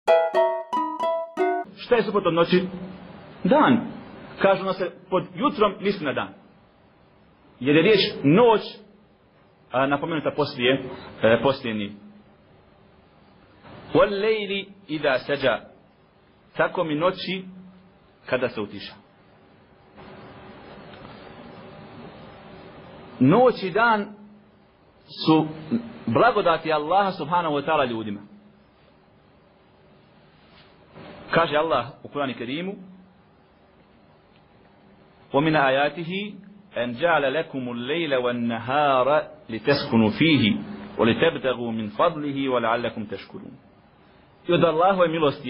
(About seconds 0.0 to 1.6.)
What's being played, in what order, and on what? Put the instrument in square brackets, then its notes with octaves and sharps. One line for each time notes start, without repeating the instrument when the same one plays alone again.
[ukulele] A#4 B4 E5 G#5
F#4 D#5 E5 A#5
D#4 B5
E5 B5
D#4 F#4 F5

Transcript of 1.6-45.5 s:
Šta je suprotno od noći? Dan. Kažu na se pod jutrom misli na dan. Jer je riječ noć a, napomenuta poslije, e, poslije njih. Wal lejli ida seđa. Tako mi noći kada se utiša. Noć i dan su blagodati Allaha subhanahu wa ta'ala ljudima. Kaže Allah u Kur'anu Kerimu ومن آياته أن جعل لكم الليل والنهار لتسكنوا فيه ولتبتغوا من فضله ولعلكم تشكرون I od Allahove milosti